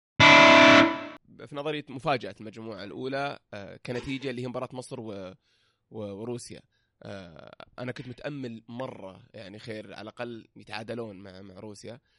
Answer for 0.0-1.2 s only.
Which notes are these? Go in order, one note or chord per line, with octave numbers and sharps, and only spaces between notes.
D4 E4